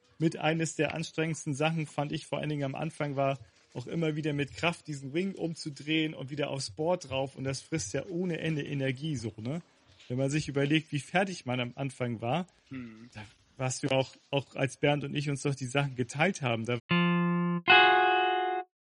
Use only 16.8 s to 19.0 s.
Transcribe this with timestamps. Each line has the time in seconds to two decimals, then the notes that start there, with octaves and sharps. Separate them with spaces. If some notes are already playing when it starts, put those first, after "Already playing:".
16.91 F3
17.68 F4 F#4 G#4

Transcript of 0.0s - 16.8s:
mit eines der anstrengendsten Sachen fand ich vor allen Dingen am Anfang war, auch immer wieder mit Kraft diesen Wing umzudrehen und wieder aufs Board drauf und das frisst ja ohne Ende Energie so, ne? Wenn man sich überlegt, wie fertig man am Anfang war, hm. da warst du auch, auch als Bernd und ich uns doch die Sachen geteilt haben, da